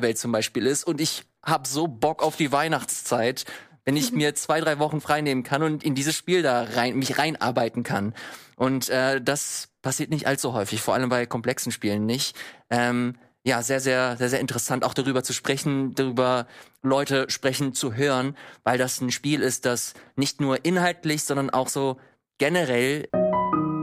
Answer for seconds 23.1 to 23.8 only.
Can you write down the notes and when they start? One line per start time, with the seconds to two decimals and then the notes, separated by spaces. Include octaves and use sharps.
23.14 F#3 D#5
23.33 B5
23.52 D#3 D#6